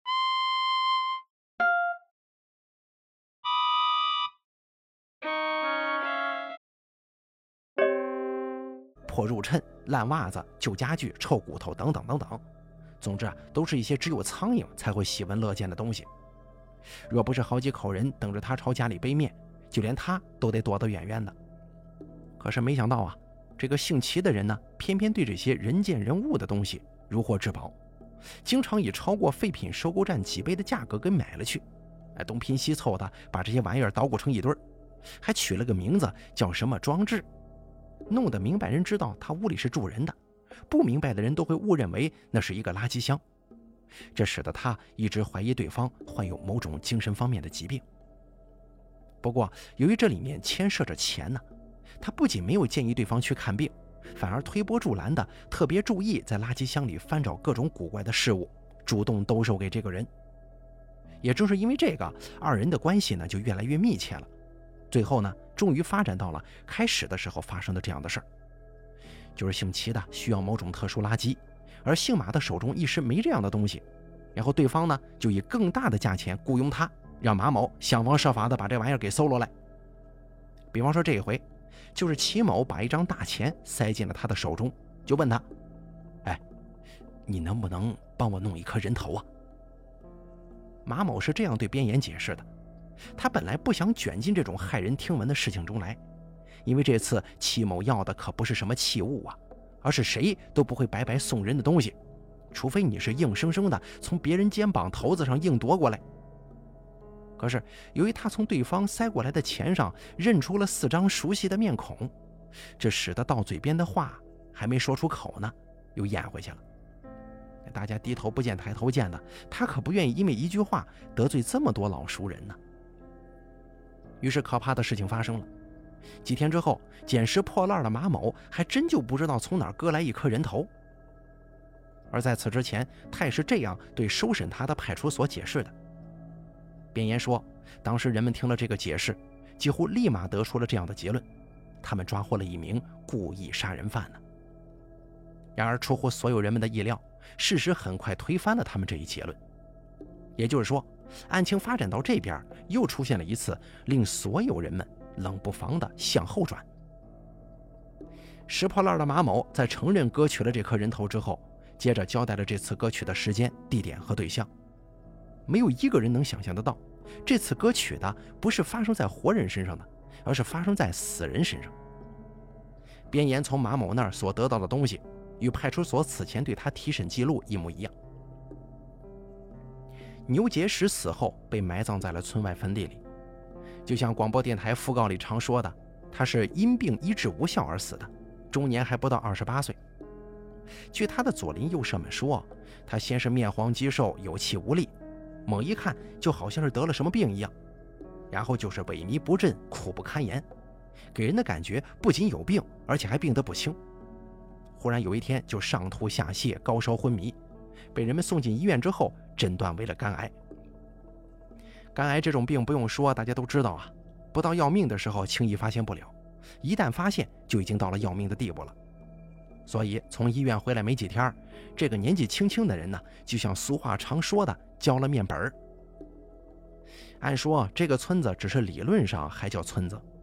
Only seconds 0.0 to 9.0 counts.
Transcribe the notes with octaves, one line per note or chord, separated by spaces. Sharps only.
C6
F5
B5 D6 D#6
D#4 C#6
C#4
E5 F5
C4 G4 C#5 D#5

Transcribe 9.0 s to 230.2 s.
破入衬、烂袜子、旧家具、臭骨头等等等等，总之啊，都是一些只有苍蝇才会喜闻乐见的东西。若不是好几口人等着他朝家里背面，就连他都得躲得远远的。可是没想到啊，这个姓齐的人呢，偏偏对这些人见人物的东西如获至宝，经常以超过废品收购站几倍的价格给买了去，哎，东拼西凑的把这些玩意儿捣鼓成一堆儿，还取了个名字叫什么装置，弄得明白人知道他屋里是住人的，不明白的人都会误认为那是一个垃圾箱，这使得他一直怀疑对方患有某种精神方面的疾病。不过，由于这里面牵涉着钱呢，他不仅没有建议对方去看病，反而推波助澜的特别注意在垃圾箱里翻找各种古怪的事物，主动兜售给这个人。也正是因为这个，二人的关系呢就越来越密切了。最后呢，终于发展到了开始的时候发生的这样的事儿，就是姓齐的需要某种特殊垃圾，而姓马的手中一时没这样的东西，然后对方呢就以更大的价钱雇佣他。让马某想方设法的把这玩意儿给搜罗来。比方说这一回，就是齐某把一张大钱塞进了他的手中，就问他：“哎，你能不能帮我弄一颗人头啊？”马某是这样对边岩解释的：“他本来不想卷进这种骇人听闻的事情中来，因为这次戚某要的可不是什么器物啊，而是谁都不会白白送人的东西，除非你是硬生生的从别人肩膀头子上硬夺过来。”可是，由于他从对方塞过来的钱上认出了四张熟悉的面孔，这使得到嘴边的话还没说出口呢，又咽回去了。大家低头不见抬头见的，他可不愿意因为一句话得罪这么多老熟人呢。于是，可怕的事情发生了。几天之后，捡拾破烂的马某还真就不知道从哪割来一颗人头。而在此之前，他也是这样对收审他的派出所解释的。边言说：“当时人们听了这个解释，几乎立马得出了这样的结论：他们抓获了一名故意杀人犯呢。然而，出乎所有人们的意料，事实很快推翻了他们这一结论。也就是说，案情发展到这边，又出现了一次令所有人们冷不防的向后转。拾破烂的马某在承认割取了这颗人头之后，接着交代了这次割取的时间、地点和对象。”没有一个人能想象得到，这次割取的不是发生在活人身上的，而是发生在死人身上。边岩从马某那儿所得到的东西，与派出所此前对他提审记录一模一样。牛结石死后被埋葬在了村外坟地里，就像广播电台讣告里常说的，他是因病医治无效而死的，终年还不到二十八岁。据他的左邻右舍们说，他先是面黄肌瘦，有气无力。猛一看，就好像是得了什么病一样，然后就是萎靡不振、苦不堪言，给人的感觉不仅有病，而且还病得不轻。忽然有一天就上吐下泻、高烧昏迷，被人们送进医院之后，诊断为了肝癌。肝癌这种病不用说，大家都知道啊，不到要命的时候轻易发现不了，一旦发现就已经到了要命的地步了。所以从医院回来没几天，这个年纪轻轻的人呢，就像俗话常说的。交了面本儿。按说这个村子只是理论上还叫村子，